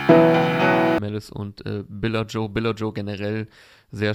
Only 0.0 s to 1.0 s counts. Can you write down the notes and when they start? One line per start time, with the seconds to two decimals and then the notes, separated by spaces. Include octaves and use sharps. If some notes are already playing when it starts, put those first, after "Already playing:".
Already playing: C#2
0.09 B2 E3 F#3 B3 E4
0.34 C#2
0.60 B2 F#3 B3